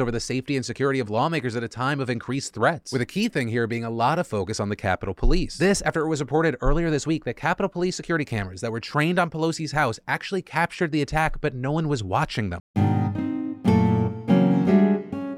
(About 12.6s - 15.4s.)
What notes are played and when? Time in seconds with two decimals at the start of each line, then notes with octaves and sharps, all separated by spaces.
12.76 G#2 B2 D#3 D4
13.15 C4 D#4
13.64 F#2 A#2 A3 E4 G4 A4
14.28 C#3 E3 F#3 A#3 C4 C#4
14.67 G3 G#3 D4 F#4 G#4 E5
15.12 C#4